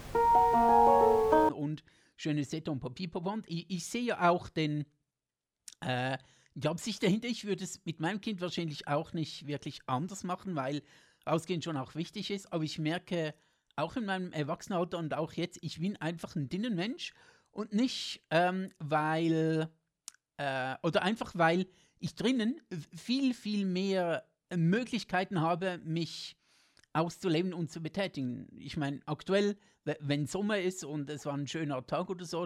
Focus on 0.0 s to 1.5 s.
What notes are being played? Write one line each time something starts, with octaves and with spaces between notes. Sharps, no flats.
A#4
F#5
A#3
G#5
C#5
A4
D#4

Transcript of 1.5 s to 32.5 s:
und schönes Wetter und Papierpapa. Und ich, ich sehe ja auch den, äh, die Absicht dahinter. Ich würde es mit meinem Kind wahrscheinlich auch nicht wirklich anders machen, weil Rausgehen schon auch wichtig ist. Aber ich merke auch in meinem Erwachsenenalter und auch jetzt, ich bin einfach ein Dinnenmensch und nicht, ähm, weil, äh, oder einfach weil ich drinnen viel, viel mehr Möglichkeiten habe, mich auszuleben und zu betätigen. Ich meine, aktuell, we- wenn Sommer ist und es war ein schöner Tag oder so,